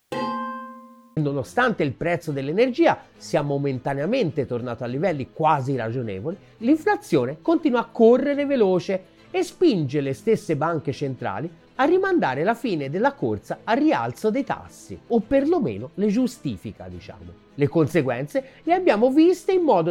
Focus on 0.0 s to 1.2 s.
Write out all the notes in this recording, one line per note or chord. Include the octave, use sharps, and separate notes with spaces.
A#3 B3 C5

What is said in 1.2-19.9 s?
nonostante il prezzo dell'energia sia momentaneamente tornato a livelli quasi ragionevoli, l'inflazione continua a correre veloce e spinge le stesse banche centrali a rimandare la fine della corsa al rialzo dei tassi, o perlomeno le giustifica, diciamo. Le conseguenze le abbiamo viste in modo